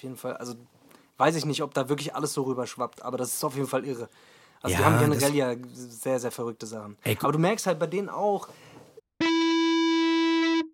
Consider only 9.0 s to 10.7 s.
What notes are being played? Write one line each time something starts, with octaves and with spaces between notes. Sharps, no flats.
E4 B5